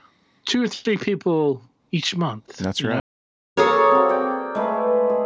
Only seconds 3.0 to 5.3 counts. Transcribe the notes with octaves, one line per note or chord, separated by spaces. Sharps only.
A#3 G#4 A4 C#5
C4 F#4
D5 G5
G#3 A3 B4
G#4